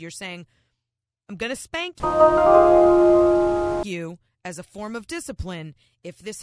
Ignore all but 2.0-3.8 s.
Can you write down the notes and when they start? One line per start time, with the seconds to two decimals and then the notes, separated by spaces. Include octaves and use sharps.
2.03 F3 D#4 D#5
2.20 D#4 D#5
2.37 F3 F4 F5
2.46 G4
2.53 G#3 G#4
2.71 F3